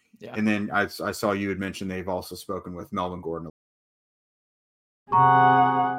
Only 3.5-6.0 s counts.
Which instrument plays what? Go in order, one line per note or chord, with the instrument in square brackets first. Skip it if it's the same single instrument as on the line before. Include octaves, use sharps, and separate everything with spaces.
[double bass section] C3 [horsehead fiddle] G#4 F#5 [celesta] A#5 C#6